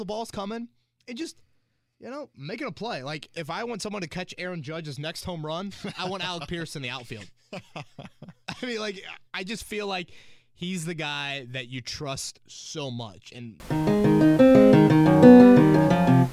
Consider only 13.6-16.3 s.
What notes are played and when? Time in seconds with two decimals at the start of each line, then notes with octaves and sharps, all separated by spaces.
13.70 D#3
13.87 G#3
14.04 D#3
14.21 D#4
14.39 C4
14.55 G#3
14.73 D#3
14.90 D#3
15.06 F#2
15.23 B3
15.40 G3
15.56 D#3
15.74 F#2
15.90 F3
16.07 C3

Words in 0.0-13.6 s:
the ball's coming, and just you know making a play. Like if I want someone to catch Aaron Judge's next home run, I want Alec Pierce in the outfield. I mean, like I just feel like he's the guy that you trust so much, and